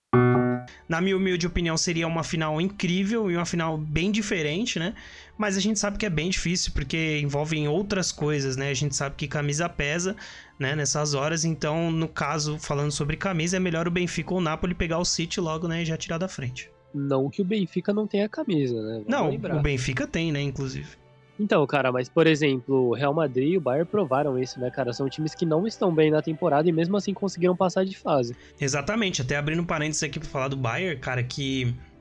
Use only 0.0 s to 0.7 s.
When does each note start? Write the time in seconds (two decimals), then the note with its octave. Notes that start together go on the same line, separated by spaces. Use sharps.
0.13 B2
0.35 B2